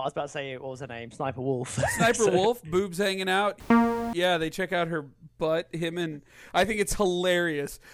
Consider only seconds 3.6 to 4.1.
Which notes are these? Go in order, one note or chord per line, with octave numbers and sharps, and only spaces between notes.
A#3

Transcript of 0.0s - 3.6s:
I was about to say what was her name, Sniper Wolf. Sniper So- Wolf, boobs hanging out.